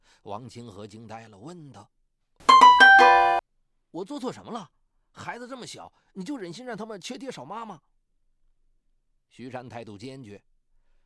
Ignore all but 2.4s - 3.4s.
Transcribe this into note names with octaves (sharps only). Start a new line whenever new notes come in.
C6
B5
G5
F4 B4 D5